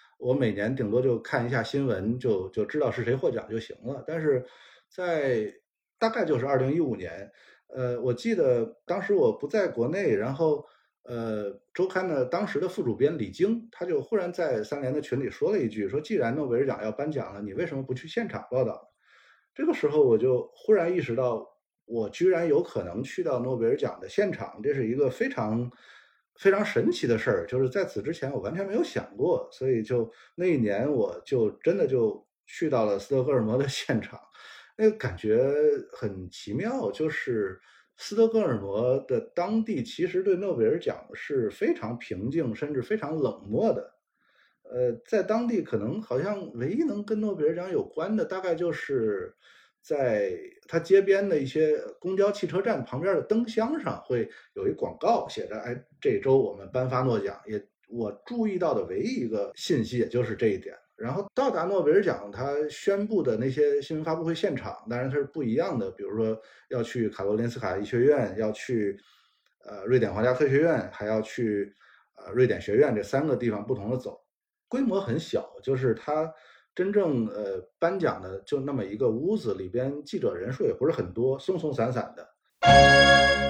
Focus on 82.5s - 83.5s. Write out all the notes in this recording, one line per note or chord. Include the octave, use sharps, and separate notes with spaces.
C#2 C#5 F5 G#6